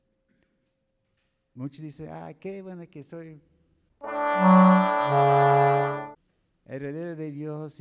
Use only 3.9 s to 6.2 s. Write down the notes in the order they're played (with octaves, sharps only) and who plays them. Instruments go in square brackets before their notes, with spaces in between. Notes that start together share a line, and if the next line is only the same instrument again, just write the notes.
[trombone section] A2 D4
[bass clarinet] F#3
C#3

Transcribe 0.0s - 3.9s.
muchos dicen, ah, qué bueno que soy